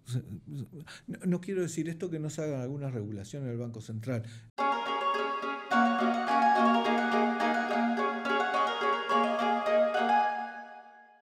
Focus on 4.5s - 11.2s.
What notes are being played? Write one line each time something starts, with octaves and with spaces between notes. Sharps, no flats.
C#4 G#4 C#5
A#4
C#4 G#4 A#4
C#5
C#4 G#4 C#5
C#4 G#4
A#3 C#4 F#4 F#5
C#5
A#3 C#4 F#4 D#5
F#5
A#3 C#4 F#4 G#5
G#5
A#3 C#4 F#4 D#5
C#5
A#4
A#3 D#4 G#4
F#5
A#3 D#4 G#4
A#3 D#4 G#4 G#5
F#5
A#3 D#4 G#4
C#4 G#4
C#4 G#4 C#5
F#5
C#4 G#4 D#5
A#4
C#4 G#4
A#4
A#3 D#4 G#4 C#5
D#5
A#3 D#4 G#4
A#3 D#4 G#4
A#3 D#4 G#4 F#5
G#5